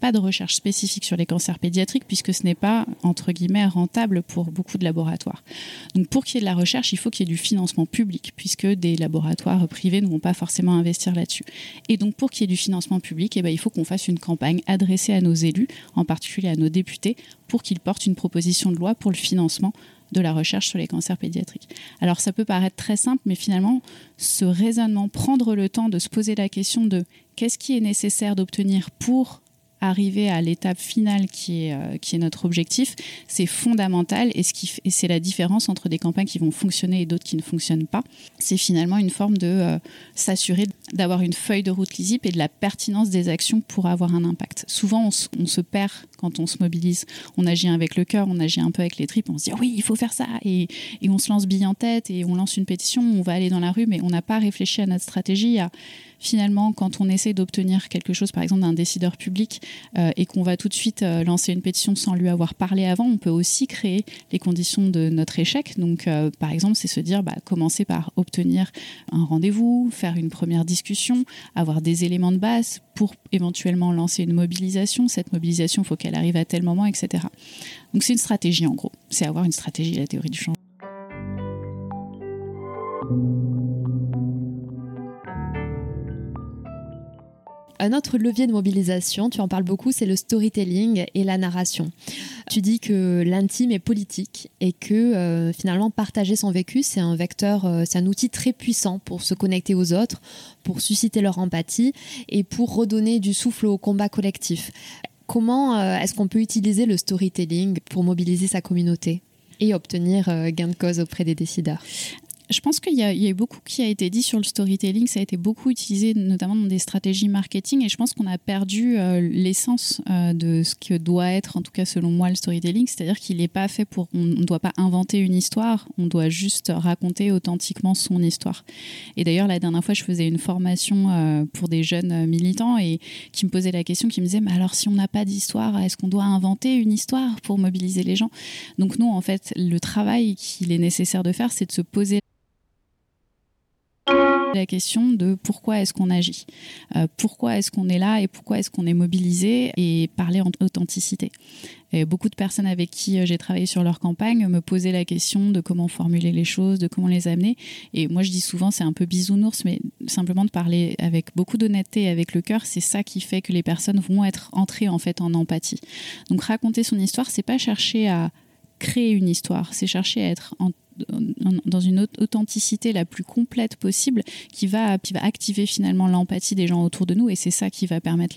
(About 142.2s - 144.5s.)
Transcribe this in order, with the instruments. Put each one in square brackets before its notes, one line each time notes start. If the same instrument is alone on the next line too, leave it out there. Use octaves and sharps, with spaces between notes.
[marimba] C4 F4 [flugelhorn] C#4